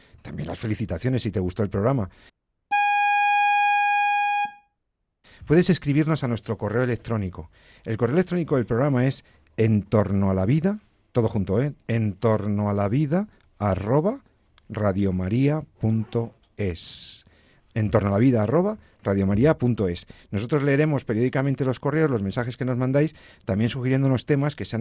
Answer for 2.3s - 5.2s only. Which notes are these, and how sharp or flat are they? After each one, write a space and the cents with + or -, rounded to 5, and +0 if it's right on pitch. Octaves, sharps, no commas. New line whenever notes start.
G#5 -20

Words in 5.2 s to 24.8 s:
Puedes escribirnos a nuestro correo electrónico. El correo electrónico del programa es en torno a la vida, todo junto, ¿eh? En torno a la vida, arroba radiomaria.es. En torno a la vida, arroba radiomaria.es. Nosotros leeremos periódicamente los correos, los mensajes que nos mandáis, también sugiriéndonos temas que sean